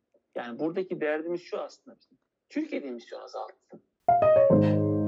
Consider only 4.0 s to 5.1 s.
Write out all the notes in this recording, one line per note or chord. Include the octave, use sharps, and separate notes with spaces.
F5
D#5
C#5
G#1 G#2 D#3 C5